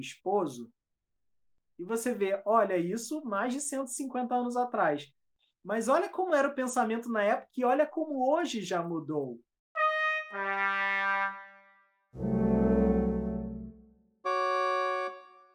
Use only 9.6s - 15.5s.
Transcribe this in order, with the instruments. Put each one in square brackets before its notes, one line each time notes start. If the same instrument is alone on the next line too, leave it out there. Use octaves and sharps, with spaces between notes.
[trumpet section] D#5
G3
[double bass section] C2 F#3 A3
[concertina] F#4 C#5 D6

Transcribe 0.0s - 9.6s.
esposo e você vê, olha, isso mais de 150 anos atrás. Mas olha como era o pensamento na época e olha como hoje já mudou